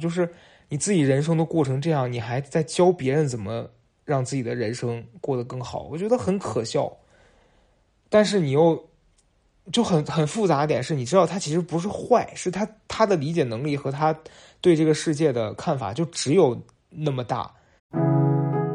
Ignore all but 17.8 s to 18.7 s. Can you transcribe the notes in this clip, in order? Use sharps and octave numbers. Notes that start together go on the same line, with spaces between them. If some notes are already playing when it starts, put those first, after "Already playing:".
C#3 E3 B3 E4 G#4
E3 B3 E4 G#4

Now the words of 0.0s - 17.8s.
就是你自己人生都过成这样，你还在教别人怎么让自己的人生过得更好，我觉得很可笑。但是你又就很很复杂点是，你知道他其实不是坏，是他他的理解能力和他对这个世界的看法就只有那么大。